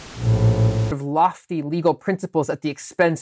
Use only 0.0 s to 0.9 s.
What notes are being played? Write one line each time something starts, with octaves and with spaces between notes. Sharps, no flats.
A#1 A2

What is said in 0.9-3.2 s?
of lofty legal principles at the expense